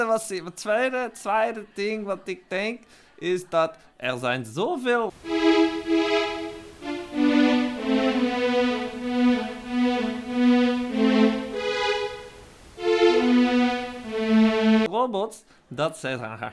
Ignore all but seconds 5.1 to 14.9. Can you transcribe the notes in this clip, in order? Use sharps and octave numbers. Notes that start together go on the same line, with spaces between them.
E4 G#4
E4 G#4
D4 F4
B3 D4
B3 D4
A3 C4
B3
A3
B3
A3
B3
A3
B3
B3
A3 C4
G#4 B4
F4 A4
B3
A3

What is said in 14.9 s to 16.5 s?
robots dat zij gaan gaan